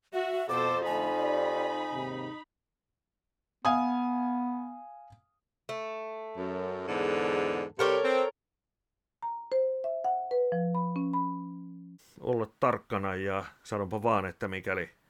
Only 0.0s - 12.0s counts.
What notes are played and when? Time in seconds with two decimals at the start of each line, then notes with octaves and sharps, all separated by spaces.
0.13 F#4 E5
0.49 F2 B2 A4 C5 D6
0.86 D3 A3 D#4 G#5 A5 B5
1.19 G4 D5
1.93 D#2 G#2 C3
3.65 B3 F5 G#5 D#6
5.69 A3
6.37 F#2
6.87 E2 G#2 D3
7.79 C3 G3 G4 A4 A#4 C#5
8.04 C4
9.23 A#5
9.52 C5
9.84 E5
10.04 F#5
10.31 B4
10.52 F3
10.75 B5
10.96 C#4
11.13 B5